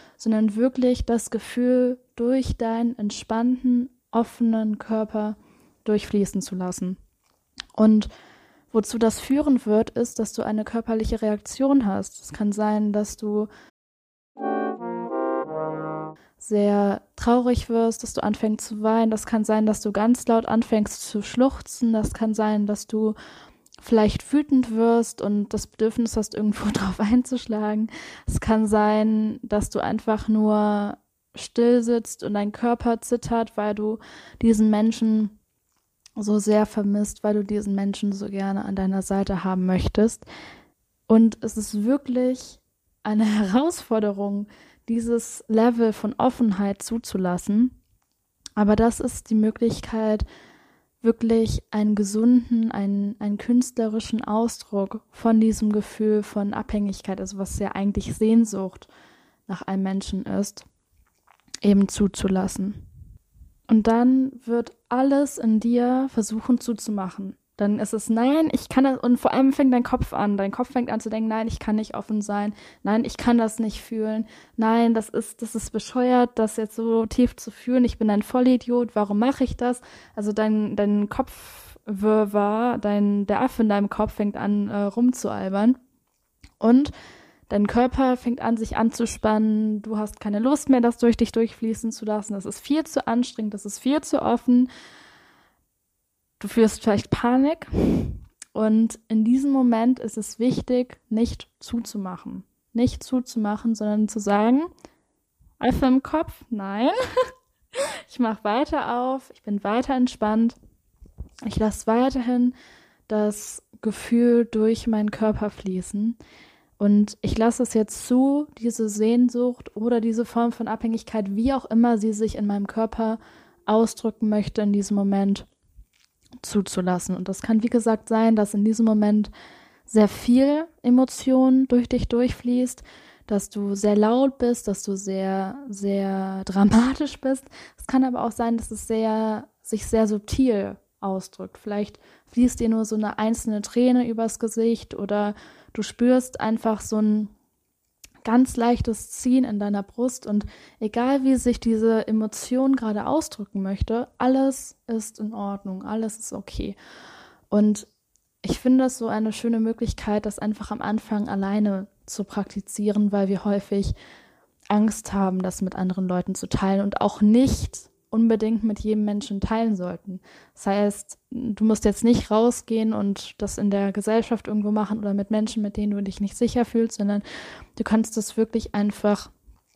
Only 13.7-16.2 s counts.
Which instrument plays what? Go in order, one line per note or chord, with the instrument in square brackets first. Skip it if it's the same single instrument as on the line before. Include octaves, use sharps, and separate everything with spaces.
[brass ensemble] A3 C#4 D4 F#4 G4 G5
F3 A#3
C4 E4 F#4 G4 A#4 C5
C#2 D#3